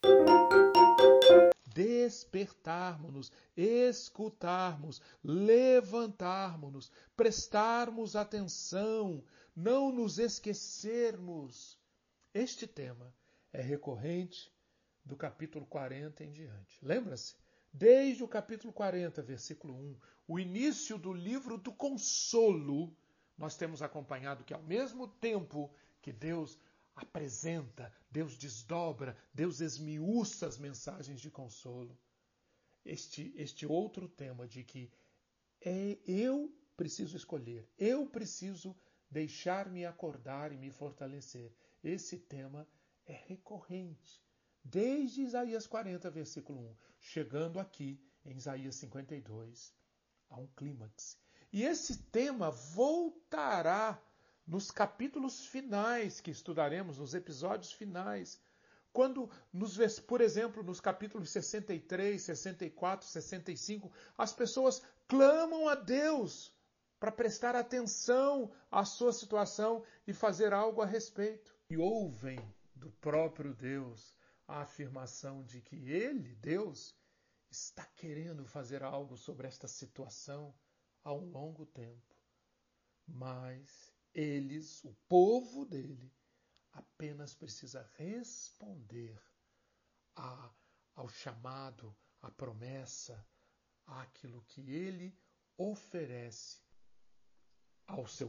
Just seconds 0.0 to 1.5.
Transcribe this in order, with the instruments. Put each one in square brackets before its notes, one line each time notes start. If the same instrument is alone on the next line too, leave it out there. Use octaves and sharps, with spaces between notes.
[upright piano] G4 [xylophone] C5
[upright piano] D#4
[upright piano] F4 [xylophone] A#5
[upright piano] G4 [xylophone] F6
[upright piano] F4 [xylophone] A#5
[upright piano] G4 [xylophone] C5
[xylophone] C5
[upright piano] F4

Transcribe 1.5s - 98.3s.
despertarmos-nos, escutarmos, levantarmos-nos, prestarmos atenção, não nos esquecermos. Este tema é recorrente do capítulo 40 em diante. Lembra-se? Desde o capítulo 40, versículo 1, o início do livro do consolo, nós temos acompanhado que, ao mesmo tempo que Deus apresenta, Deus desdobra, Deus esmiuça as mensagens de consolo. Este, este outro tema de que é eu preciso escolher, eu preciso deixar-me acordar e me fortalecer. Esse tema é recorrente, desde Isaías 40, versículo 1, chegando aqui em Isaías 52, a um clímax. E esse tema voltará nos capítulos finais que estudaremos, nos episódios finais. Quando, nos, por exemplo, nos capítulos 63, 64, 65, as pessoas clamam a Deus para prestar atenção à sua situação e fazer algo a respeito. E ouvem do próprio Deus a afirmação de que Ele, Deus, está querendo fazer algo sobre esta situação há um longo tempo. Mas eles, o povo dele, apenas precisa responder a, ao chamado, à promessa, àquilo que ele oferece ao seu